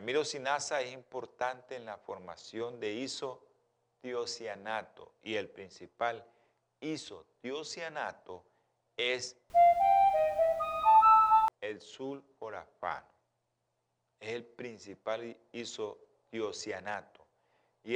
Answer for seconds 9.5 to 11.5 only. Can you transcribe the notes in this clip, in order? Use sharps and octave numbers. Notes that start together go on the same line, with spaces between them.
F5
G5
D#5
E5
D#6
A5
E6
A5